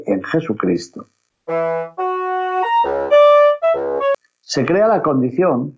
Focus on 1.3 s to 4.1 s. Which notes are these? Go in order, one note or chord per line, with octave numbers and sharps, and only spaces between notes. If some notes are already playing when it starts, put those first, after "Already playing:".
E3
F#4
A#5
C#2
D5
E5
C#2
C#5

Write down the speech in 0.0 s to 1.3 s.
en Jesucristo,